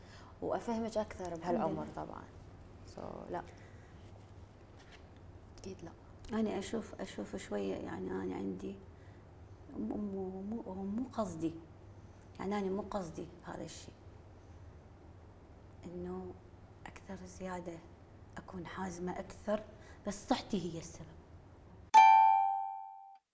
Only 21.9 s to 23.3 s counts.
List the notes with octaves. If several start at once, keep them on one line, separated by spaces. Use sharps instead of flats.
G5 A5